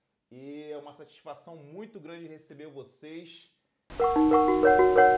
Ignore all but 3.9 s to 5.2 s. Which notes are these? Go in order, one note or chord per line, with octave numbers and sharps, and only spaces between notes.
A#4 F#5 C#6
D#4
A#4 F#5 C#6
F#4
A#4 C#5 F#5
F#4
A#4 C#5 F#5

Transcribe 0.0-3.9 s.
E é uma satisfação muito grande receber vocês.